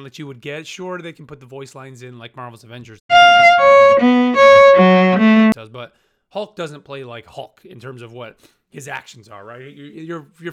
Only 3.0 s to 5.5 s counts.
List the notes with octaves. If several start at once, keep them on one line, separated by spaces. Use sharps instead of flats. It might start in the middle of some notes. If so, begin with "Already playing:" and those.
F5
C#5
B3
C#5
F#3
A3